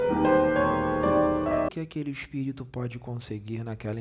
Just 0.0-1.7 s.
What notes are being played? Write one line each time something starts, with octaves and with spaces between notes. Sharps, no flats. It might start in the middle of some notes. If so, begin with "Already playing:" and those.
Already playing: E1 A#4 B4
D#2 D#3 G3
C5
E1 C#5
D#2 D#3 G3 D5
E5
D#5